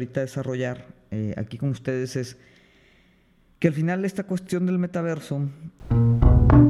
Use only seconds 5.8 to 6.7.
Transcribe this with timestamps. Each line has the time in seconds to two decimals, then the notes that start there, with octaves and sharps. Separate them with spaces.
5.91 A#2
6.22 F1 C#2 G#2 B2
6.52 D2 B2 D4